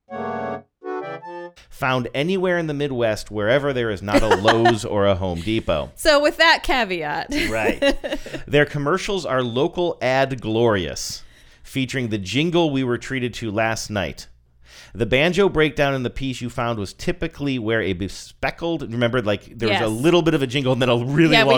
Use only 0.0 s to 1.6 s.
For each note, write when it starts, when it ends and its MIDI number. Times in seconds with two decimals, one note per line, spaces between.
0.11 0.55 43
0.11 0.55 49
0.11 0.55 57
0.11 0.55 58
0.11 0.55 73
0.11 0.55 78
0.84 0.99 62
0.84 0.99 66
0.84 0.99 69
0.84 0.99 71
1.02 1.15 49
1.02 1.15 52
1.02 1.15 74
1.02 1.15 76
1.02 1.15 79
1.23 1.46 53
1.23 1.46 81